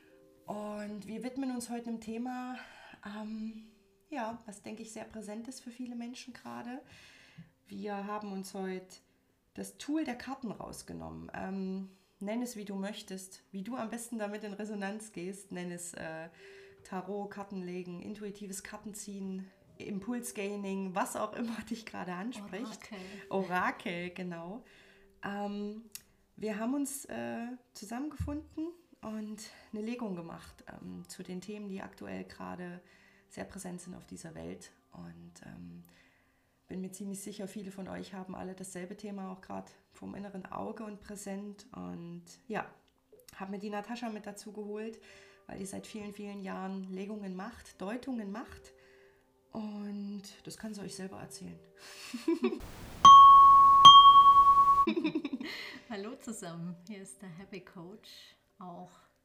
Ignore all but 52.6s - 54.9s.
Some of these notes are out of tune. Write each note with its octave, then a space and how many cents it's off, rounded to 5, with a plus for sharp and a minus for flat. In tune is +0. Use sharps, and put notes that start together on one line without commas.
C#6 -5
C#6 +10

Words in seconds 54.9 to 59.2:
Hallo zusammen, hier ist der Happy Coach, auch